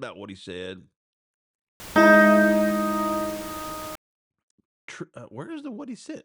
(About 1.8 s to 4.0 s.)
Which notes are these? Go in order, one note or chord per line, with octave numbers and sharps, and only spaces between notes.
G#3 D#4 E4